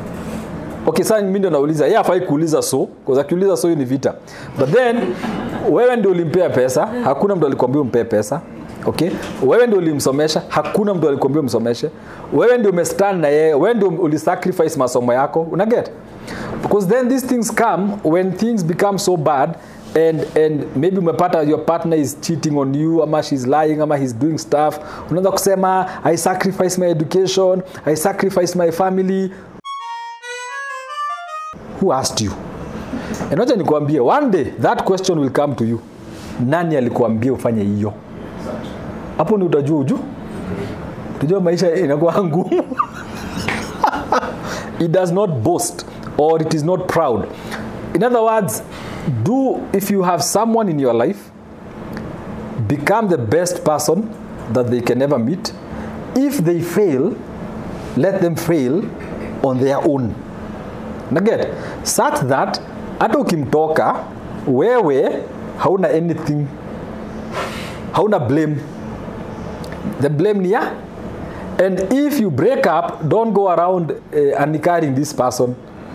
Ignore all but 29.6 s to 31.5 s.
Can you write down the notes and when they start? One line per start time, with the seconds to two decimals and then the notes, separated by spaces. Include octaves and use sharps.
29.65 C#6
29.80 A#4
30.22 B4
30.50 C#5
30.69 C5
30.89 D5
31.09 F5
31.27 D#5